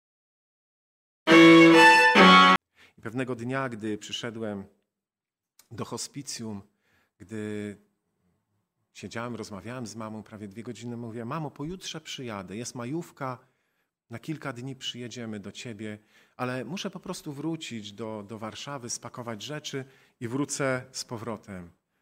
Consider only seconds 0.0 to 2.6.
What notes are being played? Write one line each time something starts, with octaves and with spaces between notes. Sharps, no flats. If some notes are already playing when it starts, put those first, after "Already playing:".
E3 C#5
B4 A5
F#3 C#4